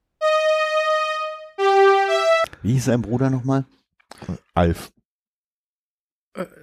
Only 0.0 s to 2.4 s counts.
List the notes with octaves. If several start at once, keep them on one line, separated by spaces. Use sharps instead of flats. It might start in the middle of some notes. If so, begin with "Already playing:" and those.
D#5
G4
E5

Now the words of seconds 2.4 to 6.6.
Wie hieß sein Bruder nochmal? Alf. Äh,